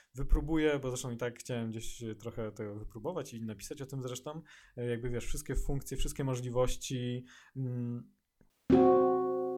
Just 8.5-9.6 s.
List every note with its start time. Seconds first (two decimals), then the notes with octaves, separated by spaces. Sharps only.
8.70 C4 F#4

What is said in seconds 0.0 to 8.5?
wypróbuję, bo zresztą i tak chciałem gdzieś trochę tego wypróbować i napisać o tym zresztą, e, jakby wiesz, wszystkie funkcje, wszystkie możliwości, mm,